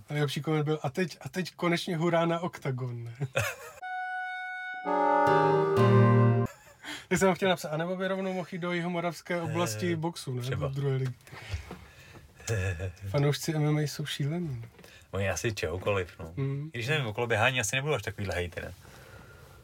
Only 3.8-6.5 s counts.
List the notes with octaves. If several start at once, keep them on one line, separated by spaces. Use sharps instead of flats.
F#5
F#3 D4 G#4
D#3 G4
A#2 G3 C5